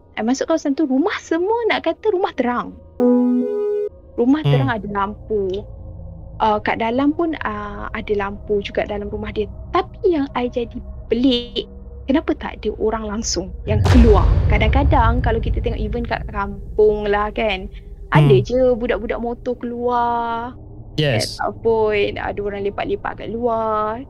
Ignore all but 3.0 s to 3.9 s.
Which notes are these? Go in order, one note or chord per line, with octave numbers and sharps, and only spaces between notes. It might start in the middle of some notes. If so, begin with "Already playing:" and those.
Already playing: B3 G#4 B4